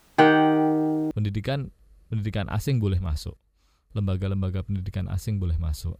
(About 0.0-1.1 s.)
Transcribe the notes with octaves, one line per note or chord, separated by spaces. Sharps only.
D#3 G4 F#5 G5